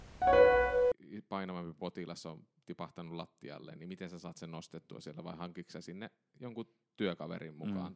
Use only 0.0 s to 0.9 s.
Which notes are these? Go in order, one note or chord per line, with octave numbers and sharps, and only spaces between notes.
F#5
C#5
B4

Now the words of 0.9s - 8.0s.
painavampi potilas on tipahtanut lattialle, niin miten sä saat sen nostettua siellä vai hankiksi sä sinne jonkun työkaverin mukaan mm.